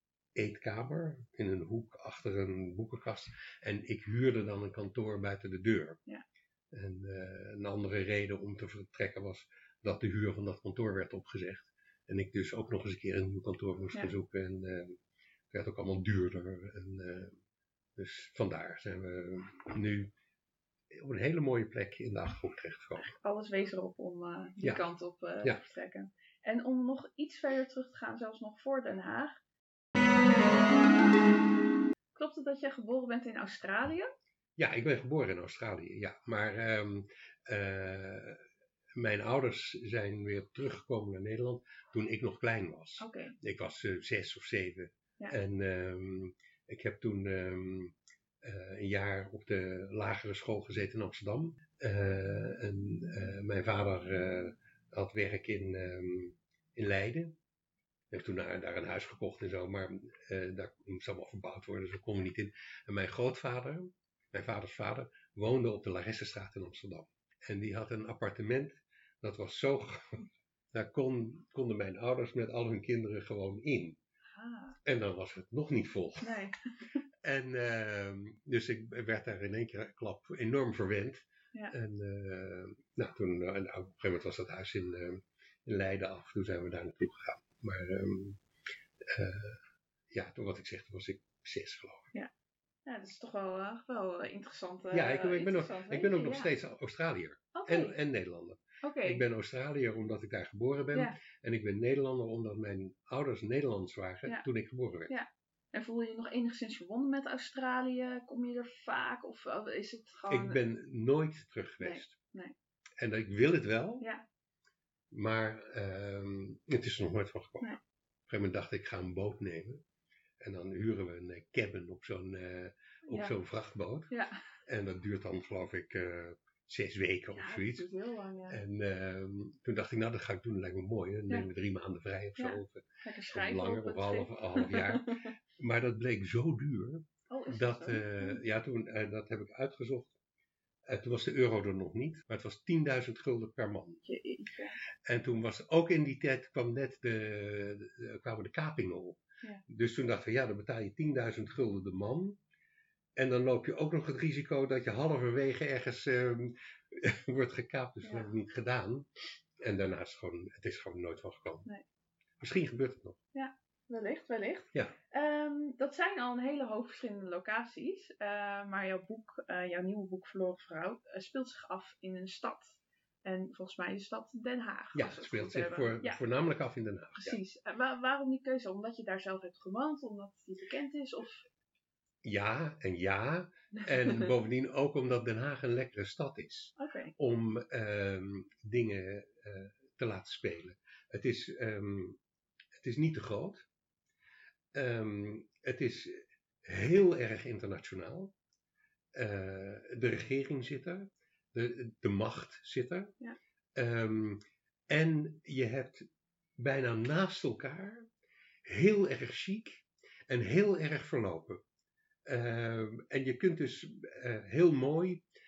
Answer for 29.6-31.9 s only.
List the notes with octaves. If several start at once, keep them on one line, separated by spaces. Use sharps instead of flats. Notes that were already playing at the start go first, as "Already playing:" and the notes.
G#3 B3
G#3
G3
G#3 A#3
G#3 A#3
B3
C#4
D#4
E4
G#4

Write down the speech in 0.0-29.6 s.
eetkamer, in een hoek achter een boekenkast. En ik huurde dan een kantoor buiten de deur. Ja. En uh, een andere reden om te vertrekken was dat de huur van dat kantoor werd opgezegd. En ik dus ook nog eens een keer een nieuw kantoor moest gaan ja. zoeken. En uh, het werd ook allemaal duurder. En, uh, dus vandaar zijn we nu op een hele mooie plek in de Achterhoek terechtgekomen. Alles wees erop om uh, die ja. kant op uh, ja. te vertrekken. En om nog iets verder terug te gaan, zelfs nog voor Den Haag.